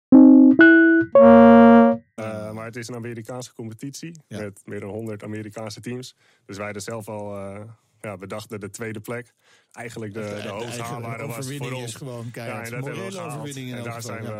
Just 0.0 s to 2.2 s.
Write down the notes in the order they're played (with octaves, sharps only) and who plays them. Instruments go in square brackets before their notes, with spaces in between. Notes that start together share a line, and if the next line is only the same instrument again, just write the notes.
[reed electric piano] C4 D#4
E4 F#6
[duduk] A#3 [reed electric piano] C#5